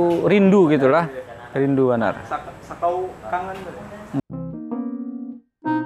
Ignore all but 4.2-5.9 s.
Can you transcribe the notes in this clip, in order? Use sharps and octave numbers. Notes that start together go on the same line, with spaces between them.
C2 E3 C4
A#3 D#4
A#3 B3 C#4
B2 C4 D#4 E4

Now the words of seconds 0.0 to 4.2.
rindu gitulah. Rindu benar. Sak- sakau kangen tuh.